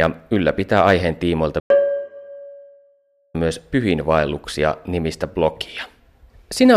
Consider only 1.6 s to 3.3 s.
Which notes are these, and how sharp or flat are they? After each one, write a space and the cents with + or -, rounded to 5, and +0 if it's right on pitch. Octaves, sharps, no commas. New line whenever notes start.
C#5 +30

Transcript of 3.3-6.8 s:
myös pyhinvaelluksia nimistä blogia. Sinä